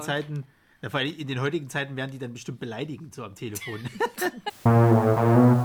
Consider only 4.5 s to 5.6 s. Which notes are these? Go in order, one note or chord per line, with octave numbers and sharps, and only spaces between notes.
A#2
A2
A#2
B2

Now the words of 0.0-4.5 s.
Zeiten, ja, vor allem in den heutigen Zeiten werden die dann bestimmt beleidigend so am Telefon.